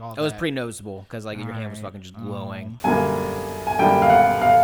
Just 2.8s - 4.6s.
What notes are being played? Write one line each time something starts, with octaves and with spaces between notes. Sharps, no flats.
F#2 D3 G3 A#3 G#5
G#5
F#2 D3 G3 A#3 G5
F5
F#5
F5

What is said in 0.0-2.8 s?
all. It was pretty noticeable because like your hand was Alright. fucking just glowing.